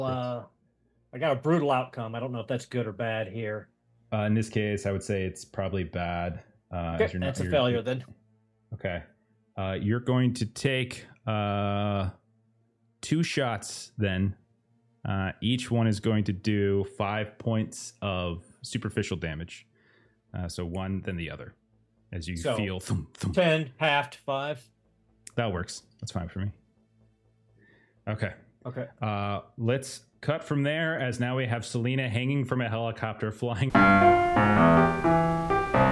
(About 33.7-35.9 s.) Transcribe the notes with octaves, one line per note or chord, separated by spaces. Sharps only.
G2
F4
G#2
E2
G4
E3
G4
C2